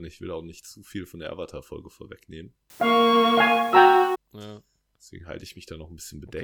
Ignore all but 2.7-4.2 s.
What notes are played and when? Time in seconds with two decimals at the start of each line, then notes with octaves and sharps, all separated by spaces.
2.81 A#3 F5 C#6
3.37 F5 G#5
3.73 F#4 G5 A#5 E6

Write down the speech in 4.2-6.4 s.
Ja. Deswegen halte ich mich da noch ein bisschen bedeckt.